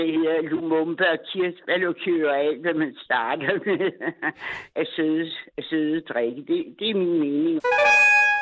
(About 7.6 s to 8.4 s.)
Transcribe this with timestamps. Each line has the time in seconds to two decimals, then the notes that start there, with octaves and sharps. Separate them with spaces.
7.64 B4
7.71 G#5
7.78 D5
7.85 G#5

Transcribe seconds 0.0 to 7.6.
det hedder, Lumumba og kirsebærlikør og alt, hvad man starter med af søde, af søde drikke. Det, det er min mening